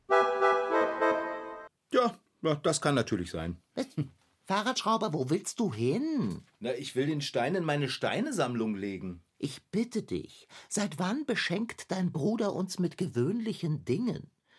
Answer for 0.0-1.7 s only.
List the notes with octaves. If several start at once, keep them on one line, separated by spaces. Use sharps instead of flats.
G4 B4 E5 G#5
G4 B4 E5 G#5
E4 A4 C5 D#5
E4 A4 C5 D#5